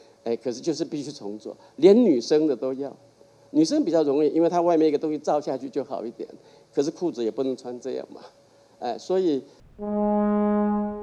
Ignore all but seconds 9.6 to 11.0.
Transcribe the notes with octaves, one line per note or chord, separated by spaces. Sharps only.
G#3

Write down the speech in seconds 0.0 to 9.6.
哎，可是就是必须重做，连女生的都要。女生比较容易，因为她外面一个东西罩下去就好一点，可是裤子也不能穿这样嘛，哎，所以